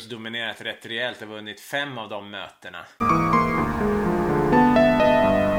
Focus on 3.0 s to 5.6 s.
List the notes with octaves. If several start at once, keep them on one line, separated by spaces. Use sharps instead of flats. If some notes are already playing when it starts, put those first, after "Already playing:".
Already playing: G#2 A#3 D6 D#6
E3 C#6
A#3 C6
D2
G#3
F3
D3
B3 A5
B3 E5
B3 D#5
G2